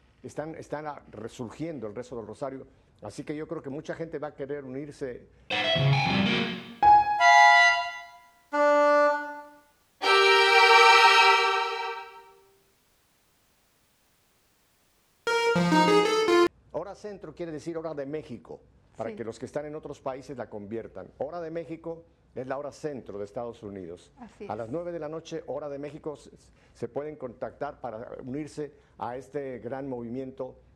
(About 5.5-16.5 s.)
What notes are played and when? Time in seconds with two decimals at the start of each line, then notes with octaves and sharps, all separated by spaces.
5.51 C5 F#5
5.64 E5
5.75 D#2 C#3
5.93 G5 G#5
6.06 F2 G3
6.26 F#3 A#3
6.83 G#5
7.20 F5 B5
8.53 D4
10.02 G4 A#4 G5 E6
15.27 A#4
15.55 F3
15.72 D#4
15.88 G#4
16.05 A4
16.28 F4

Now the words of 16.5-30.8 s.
Hora centro quiere decir hora de México, para que los que están en otros países la conviertan. Hora de México es la hora centro de Estados Unidos. a las 9 de la noche, hora de México, se pueden contactar para unirse a este gran movimiento,